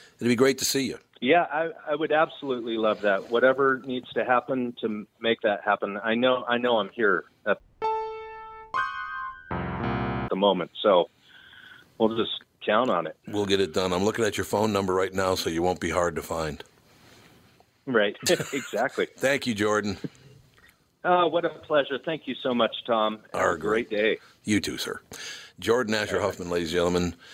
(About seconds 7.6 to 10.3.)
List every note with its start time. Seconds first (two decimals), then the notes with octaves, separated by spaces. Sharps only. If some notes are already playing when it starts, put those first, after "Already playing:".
7.82 A4 A5
8.74 C6 C#6 D#6 F#6 G6
9.51 C2 F2
9.80 C2 A#2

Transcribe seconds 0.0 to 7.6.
It'd be great to see you. Yeah, I, I would absolutely love that. Whatever needs to happen to make that happen, I know I know I'm here at